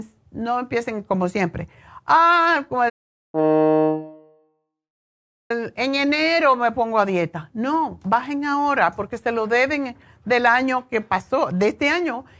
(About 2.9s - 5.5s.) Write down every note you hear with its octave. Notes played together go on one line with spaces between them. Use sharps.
D#3